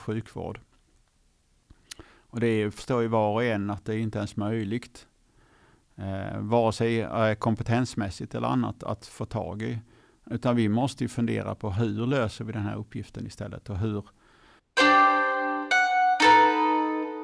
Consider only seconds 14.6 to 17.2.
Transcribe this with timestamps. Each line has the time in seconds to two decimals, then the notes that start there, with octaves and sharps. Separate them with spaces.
14.77 D4 G4 C5 G5
15.71 F#5
16.20 D#4 A4 B4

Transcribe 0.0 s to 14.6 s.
sjukvård. Och det förstår ju var och en att det inte ens är möjligt eh, vare sig eh, kompetensmässigt eller annat att få tag i. Utan vi måste ju fundera på hur löser vi den här uppgiften istället och hur,